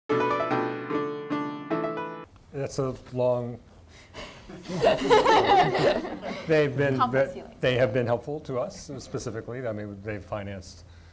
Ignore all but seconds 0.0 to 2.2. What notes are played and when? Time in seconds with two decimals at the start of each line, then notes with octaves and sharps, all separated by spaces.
0.09 B2 A3 D4 A4
0.20 B4
0.31 D5
0.40 E5
0.50 B2 A3 D4 G5
0.90 D3 A3 D4
1.30 D3 A3 D4
1.70 E3 A3 D4 E5
1.84 E5
1.97 B4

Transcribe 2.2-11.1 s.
That's a long, they've been, they have been helpful to us specifically. I mean, they've financed